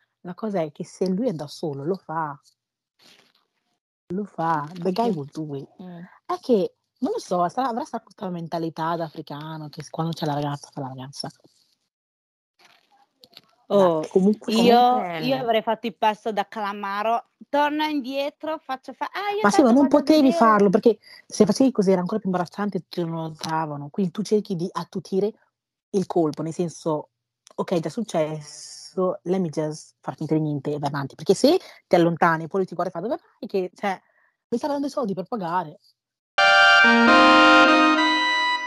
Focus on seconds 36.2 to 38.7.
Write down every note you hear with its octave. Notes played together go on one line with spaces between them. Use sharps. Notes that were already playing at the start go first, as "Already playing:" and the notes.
D5 F5 G5
A#3
C4 D#4 F4
D#4
B5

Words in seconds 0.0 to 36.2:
la cosa è che se lui è da solo, lo fa. Lo fa. The guy will do it. Mm. È che, non lo so, sarà- avrà sta- questa mentalità da africano che quando c'è la ragazza fa la ragazza. Oh, Dai, comunque, io, comunque- io avrei fatto il passo da calamaro, torno indietro, faccio fa- ah, Ma sì, ma non potevi vedere. farlo perché se facevi così era ancora più imbarazzante tutti non lo notavano. Quindi tu cerchi di attutire il colpo, nel senso, ok, è già successo, let me just far finta di niente e vai avanti. Perché se ti allontani poi ti guarda e fa dove vai? Che, cioè, mi sta dando i soldi per pagare.